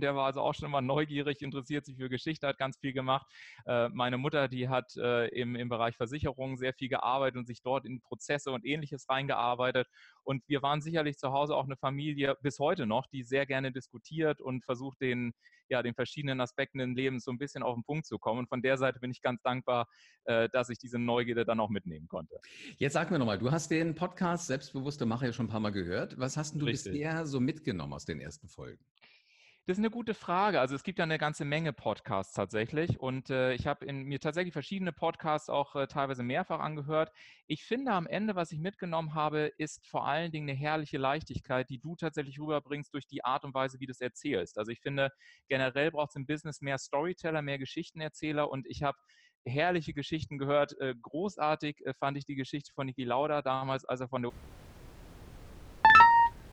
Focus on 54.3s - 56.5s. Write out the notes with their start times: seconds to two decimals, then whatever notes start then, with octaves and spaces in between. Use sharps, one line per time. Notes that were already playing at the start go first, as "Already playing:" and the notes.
55.85 A5
55.90 A6
55.95 E6
56.00 A#5